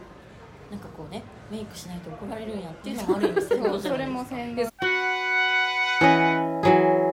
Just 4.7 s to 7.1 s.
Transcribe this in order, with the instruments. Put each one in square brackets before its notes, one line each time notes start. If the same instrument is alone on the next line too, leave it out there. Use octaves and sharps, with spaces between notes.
[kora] F#4 [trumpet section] B4 F#5
[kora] E3 C#4 D#5
E3 F#3 G#4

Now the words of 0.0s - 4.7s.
なんかこうねメイクしないと怒られるんやっていうのもある意味洗そう脳じゃそれないですか。も洗脳だし。